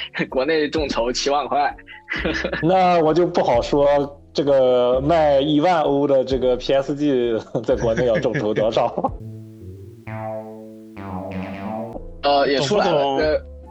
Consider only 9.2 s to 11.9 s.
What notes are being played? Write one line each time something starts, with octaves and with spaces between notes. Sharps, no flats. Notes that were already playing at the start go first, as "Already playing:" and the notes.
Already playing: A2
F#2
G2
A#2
A2
A2
G2
F#2
G2
F#2
G2
G2
A2
A#2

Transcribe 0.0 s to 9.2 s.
国内众筹七万块，那我就不好说。这个卖一万欧的这个 PSG 在国内要众筹多少？